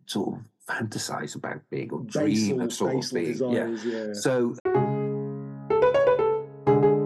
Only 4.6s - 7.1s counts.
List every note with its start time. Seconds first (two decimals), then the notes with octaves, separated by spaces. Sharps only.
4.65 F#4
4.74 C#3 G#3 G#4
5.70 A4
5.82 B4
5.94 C#5
6.07 B4
6.19 A4
6.66 D3 G#3 G#4
6.83 G#4